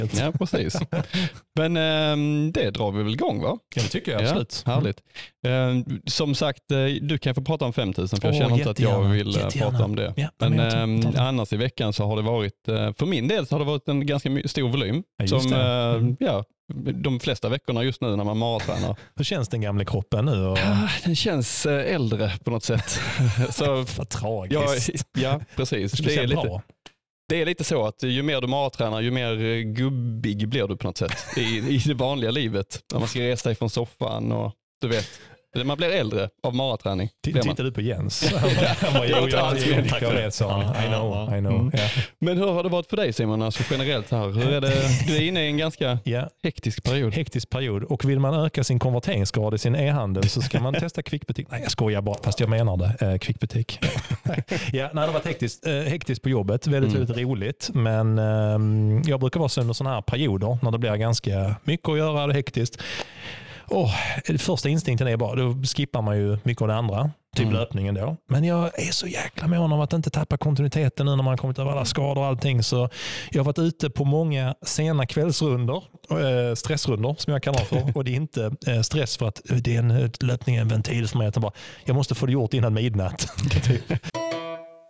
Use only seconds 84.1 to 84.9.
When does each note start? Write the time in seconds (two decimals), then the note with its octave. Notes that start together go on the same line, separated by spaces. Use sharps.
84.15 E4
84.31 E3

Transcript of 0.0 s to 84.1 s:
Ja, precis. Men ehm, det drar vi väl igång va? Ja, det tycker jag absolut. Ja, härligt. Eh, som sagt, du kan få prata om 5000 för jag känner inte att jag vill eh, jättegärna. prata om det. Ja, Men men det. annars i veckan så har det varit, eh, för min del så har det varit en ganska stor volym. Ja, som, eh, Mm. ja, de flesta veckorna just nu när man maratränar. Hur känns den gamla kroppen nu? Och... Ah, Den känns eh, äldre på något sätt. så, Vad ja, tragiskt. ja, precis. Det Det är, lite, bra. det är lite så att ju mer du mattränar, ju mer eh, gubbig blir du på något sätt i, i det vanliga livet. När man ska resa dig från soffan och du vet. Man blir äldre av maraträning. Tittar du på Jens? Han bara, jo, Jag jag, jag, vet, sa han. I know, I know. Mm. Men hur har det varit för dig Simon, alltså generellt här? Hur är det? Du är inne i en ganska hektisk period. hektisk period. Och vill man öka sin konverteringsgrad i sin e-handel så ska man testa kvickbutik. Nej, jag skojar bara, fast jag menar det. Eh, kvickbutik. ja, nej, det har varit hektiskt, eh, hektiskt på jobbet. Väldigt, Mm. väldigt roligt. Men ehm, jag brukar vara så under sådana här perioder när det blir ganska mycket att göra, är hektiskt. Oh, första instinkten är bara, då skippar man ju mycket av det andra. Typ Mm. löpningen då. Men jag är så jäkla mån om att inte tappa kontinuiteten nu när man har kommit över alla skador och allting. Så jag har varit ute på många sena kvällsrundor, eh, stressrundor som jag kallar för. Och det är inte eh, stress för att det är en löpning, en ventil för mig. Utan bara, jag måste få det gjort innan midnatt. typ.